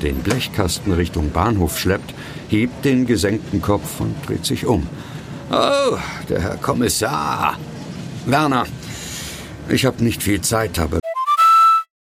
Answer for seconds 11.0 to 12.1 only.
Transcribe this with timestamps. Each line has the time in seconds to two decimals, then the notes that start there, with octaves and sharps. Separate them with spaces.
11.04 E5
11.15 C6
11.26 D6
11.38 E6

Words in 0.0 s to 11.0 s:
den Blechkasten Richtung Bahnhof schleppt, hebt den gesenkten Kopf und dreht sich um. Oh, der Herr Kommissar! Werner, ich habe nicht viel Zeit, aber